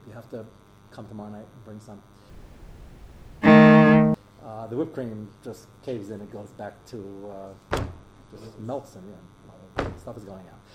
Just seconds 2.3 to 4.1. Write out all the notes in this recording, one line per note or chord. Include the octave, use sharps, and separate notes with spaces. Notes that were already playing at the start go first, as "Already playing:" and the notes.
D#3 A3